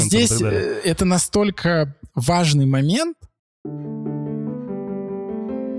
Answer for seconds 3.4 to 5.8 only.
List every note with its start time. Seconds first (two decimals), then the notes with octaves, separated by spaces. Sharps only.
3.65 D3
3.85 A3
4.06 D3
4.26 A3
4.47 B3
4.68 G3
4.87 G3
5.08 G3
5.29 A3
5.49 C4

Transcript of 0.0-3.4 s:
там, здесь далее. э, это настолько важный момент